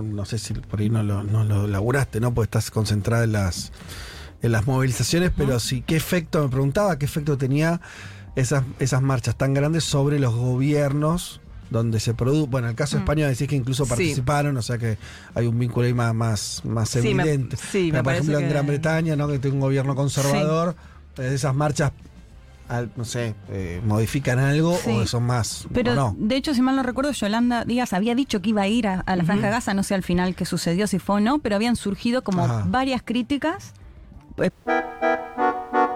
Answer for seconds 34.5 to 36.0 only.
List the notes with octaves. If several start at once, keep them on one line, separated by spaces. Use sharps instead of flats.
B3 E4 A#4 E5 G5
B3 E4 A#4 E5 G5
B3 D4 F#4 A#4
B3 D4 F#4 A#4